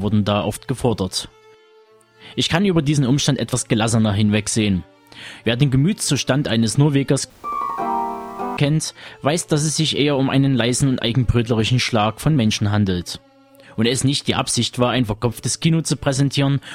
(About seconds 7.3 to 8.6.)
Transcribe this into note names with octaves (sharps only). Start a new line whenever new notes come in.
D6
C#6
B5
A#5
G3 A#3 E4 G5
G3 B3